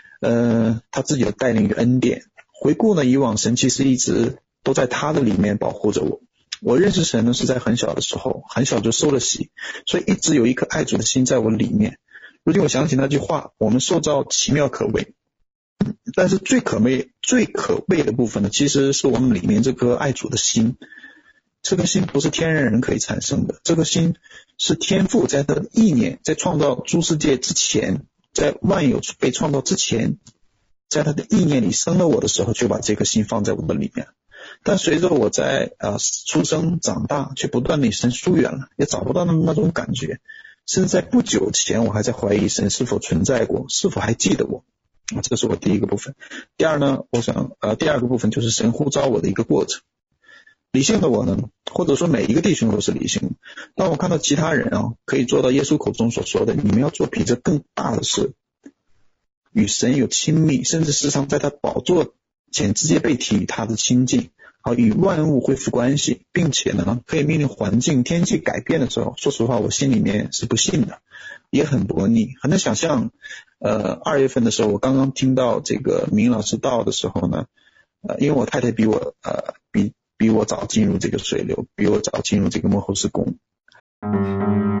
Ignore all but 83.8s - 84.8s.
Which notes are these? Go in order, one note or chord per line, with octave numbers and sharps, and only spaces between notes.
G#2
G2
G#2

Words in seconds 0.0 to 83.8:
呃，他自己的带领与恩典。回顾呢，以往神其实一直都在他的里面保护着我。我认识神呢是在很小的时候，很小就受了洗，所以一直有一颗爱主的心在我里面。如今我想起那句话：我们受造奇妙可畏。但是最可悲、最可悲的部分呢，其实是我们里面这颗爱主的心。这颗心不是天然人可以产生的，这颗心是天父在他的意念，在创造诸世界之前，在万有被创造之前，在他的意念里生了我的时候，就把这颗心放在我的里面。但随着我在啊出生长大，却不断的与神疏远了，也找不到那那种感觉。甚至在不久前，我还在怀疑神是否存在过，是否还记得我。啊，这是我第一个部分。第二呢，我想，呃，第二个部分就是神呼召我的一个过程。理性的我呢，或者说每一个弟兄都是理性的。当我看到其他人啊，可以做到耶稣口中所说的，你们要做比这更大的事，与神有亲密，甚至时常在他宝座前直接被提与他的亲近，好与万物恢复关系，并且呢，可以命令环境天气改变的时候，说实话，我心里面是不信的，也很悖逆，很难想象。呃，二月份的时候，我刚刚听到这个明老师道的时候呢，呃，因为我太太比我呃比比我早进入这个水流，比我早进入这个幕后施工，